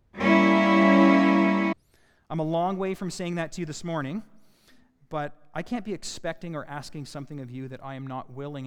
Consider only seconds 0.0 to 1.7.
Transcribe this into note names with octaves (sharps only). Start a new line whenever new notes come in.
G3 A#3 C#4 E4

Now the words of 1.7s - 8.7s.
I'm a long way from saying that to you this morning, but I can't be expecting or asking something of you that I am not willing